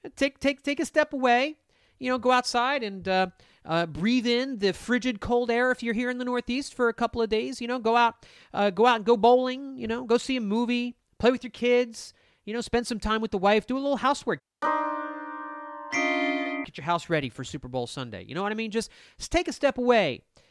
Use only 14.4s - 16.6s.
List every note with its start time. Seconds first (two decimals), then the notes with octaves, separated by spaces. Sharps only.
14.62 D4 D#4 C5
15.93 C#4 D4 F4 D#5 D#6 B6 C7 D7